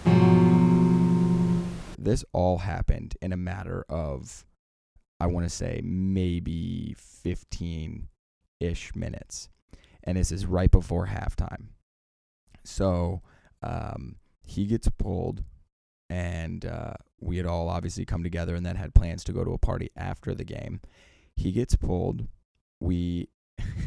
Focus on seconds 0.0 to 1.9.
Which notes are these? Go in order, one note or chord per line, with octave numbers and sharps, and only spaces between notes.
G#2 B2 F3 F#3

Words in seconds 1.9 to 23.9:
This all happened in a matter of, I want to say, maybe 15 ish minutes. And this is right before halftime. So um, he gets pulled, and uh, we had all obviously come together and then had plans to go to a party after the game. He gets pulled. We,